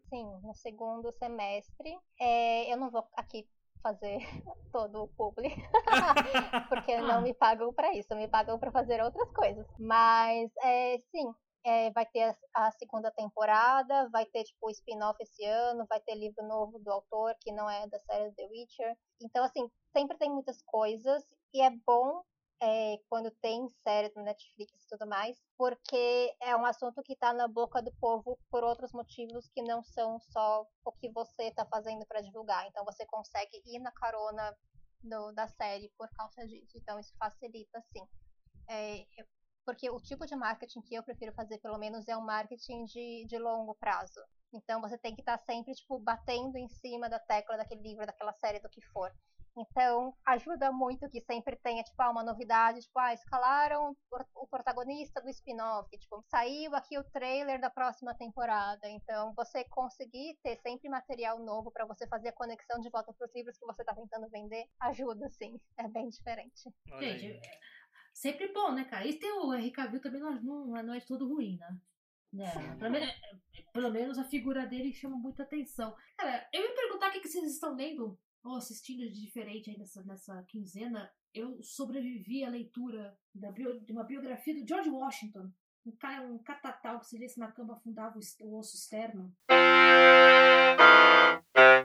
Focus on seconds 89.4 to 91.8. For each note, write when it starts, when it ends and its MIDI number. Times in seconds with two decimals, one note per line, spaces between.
89.50 90.71 53
89.50 90.71 60
90.79 91.29 41
90.79 91.29 52
90.79 91.29 53
90.79 91.29 75
90.79 91.29 77
91.56 91.75 48